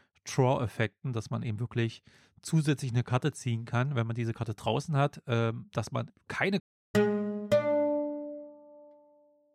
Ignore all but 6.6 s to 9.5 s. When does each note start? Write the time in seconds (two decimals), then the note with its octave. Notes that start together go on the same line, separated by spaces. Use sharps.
6.95 G#3
7.52 D4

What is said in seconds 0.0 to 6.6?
Draw-Effekten, dass man eben wirklich zusätzlich eine Karte ziehen kann, wenn man diese Karte draußen hat, ähm, dass man keine